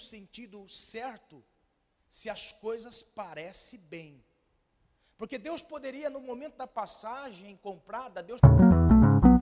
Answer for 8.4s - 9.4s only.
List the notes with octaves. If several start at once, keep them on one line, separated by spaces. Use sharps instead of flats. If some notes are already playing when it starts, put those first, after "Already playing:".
D#2 A2 C#3
F#3 A#3
E2 E3
B1 A3
G#2 C#3
A#1 F#3 B3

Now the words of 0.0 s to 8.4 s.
sentido certo se as coisas parecem bem. Porque Deus poderia, no momento da passagem comprada, Deus